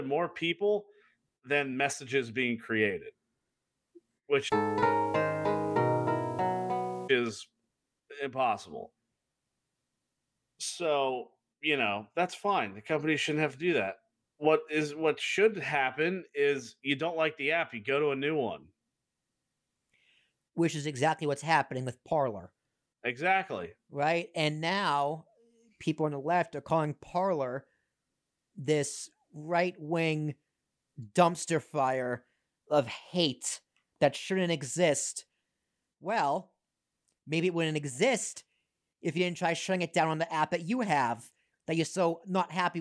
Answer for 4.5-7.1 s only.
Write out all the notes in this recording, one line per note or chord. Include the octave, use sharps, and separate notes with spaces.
G#2 A4
C#4 A#4 B4
D#3 C5
G#3 B4
B2 A#4
E4 A#4
F#3
B3